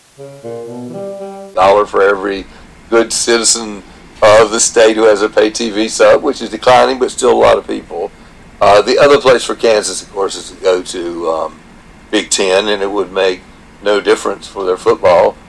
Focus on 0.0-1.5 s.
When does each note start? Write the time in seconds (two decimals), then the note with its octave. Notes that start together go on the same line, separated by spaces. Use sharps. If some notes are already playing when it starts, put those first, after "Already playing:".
0.19 C#3
0.44 A#2
0.69 B2
0.89 E3
0.94 G3
1.19 G3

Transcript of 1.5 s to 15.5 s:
dollar for every good citizen of the state who has a pay TV sub, which is declining, but still a lot of people. Uh, the other place for Kansas, of course, is to go to um, Big Ten, and it would make no difference for their football.